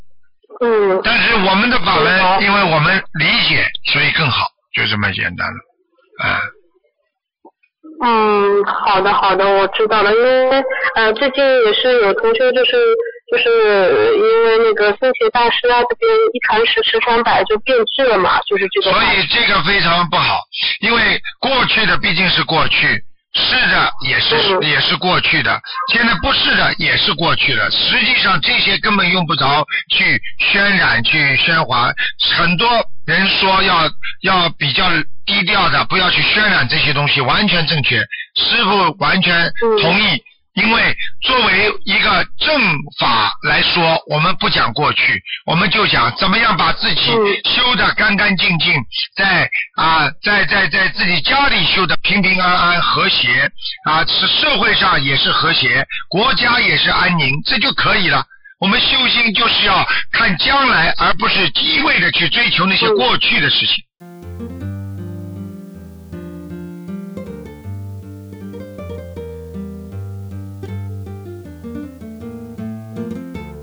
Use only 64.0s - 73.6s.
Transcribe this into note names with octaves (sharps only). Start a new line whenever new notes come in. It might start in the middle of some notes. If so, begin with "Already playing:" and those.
Already playing: F3 F4
F2
A#3
C4
G2 D4
F3
G3
E2
F3 D4
F3
G3
C5
D2 A#4
A4
G2
G2
A4
G3 G4
A#4
C5
F2 D5
A#4
C5
E2 A#4
G3
G2
G2
G4
G2 A4
G2 G4
F4
E2 D4
A#3
D4
E2 C4
A3
A2 A#3
A2 A3
F3 A#3
A#3
C4
D2 A4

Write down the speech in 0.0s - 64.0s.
嗯。但是我们的法门，因为我们理解，所以更好，就这么简单了，啊。嗯，好的好的，我知道了。因为呃，最近也是有同学就是就是因为那个僧伽大师啊这边一传十十传百就变质了嘛，就是这个。所以这个非常不好，因为过去的毕竟是过去，是的也是、也是过去的，现在不是的也是过去的。实际上这些根本用不着去渲染、去喧哗。很多人说要要比较低调的，不要去渲染这些东西，完全正确。师傅完全同意。因为作为一个正法来说，我们不讲过去，我们就讲怎么样把自己修得干干净净，在啊，在在在自己家里修得平平安安、和谐啊，是社会上也是和谐，国家也是安宁，这就可以了。我们修心就是要看将来，而不是一味的去追求那些过去的事情。